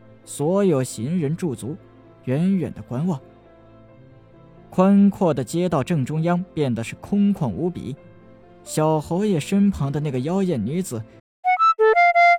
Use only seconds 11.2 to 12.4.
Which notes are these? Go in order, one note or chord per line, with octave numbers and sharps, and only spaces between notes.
F#5
E6
A4
F5
F5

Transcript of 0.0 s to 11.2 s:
所有行人驻足，远远的观望。宽阔的街道正中央变得是空旷无比。小侯爷身旁的那个妖艳女子